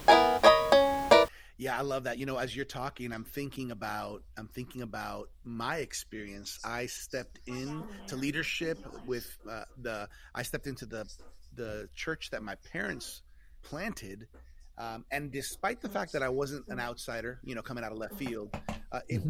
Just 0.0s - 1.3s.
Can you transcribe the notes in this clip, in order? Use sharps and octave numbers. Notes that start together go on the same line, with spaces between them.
B3 E4 F4 A#4 G#5
A#4 C#5 D#5 A#5 B5
C#4
E4 A#4 B4 D5